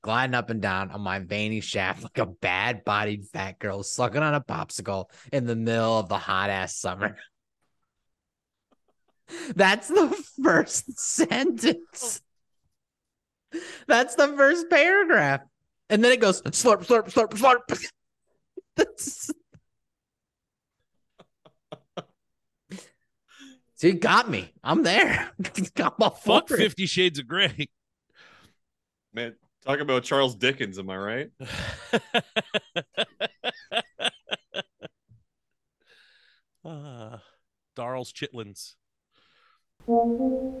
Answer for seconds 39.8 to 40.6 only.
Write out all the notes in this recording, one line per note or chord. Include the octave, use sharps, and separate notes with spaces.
A#3
C4